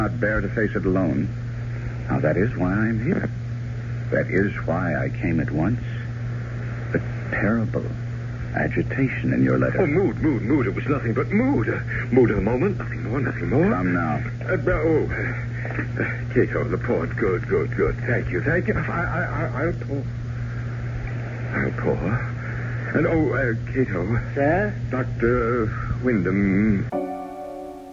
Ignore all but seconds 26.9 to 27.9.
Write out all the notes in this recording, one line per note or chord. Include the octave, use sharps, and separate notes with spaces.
F#3 C#4 D4 D5 F5 F#5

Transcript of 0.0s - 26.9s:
not bear to face it alone. Now, that is why I'm here. That is why I came at once. The terrible agitation in your letter. Oh, mood, mood, mood. It was nothing but mood. Uh, mood of the moment. Nothing more, nothing more. Come now. Uh, but- oh, uh, uh, Cato, the port. Good, good, good. Thank you, thank you. I, I, I, I'll pour. I'll pour. And oh, uh, Cato, Sir? Dr. Wyndham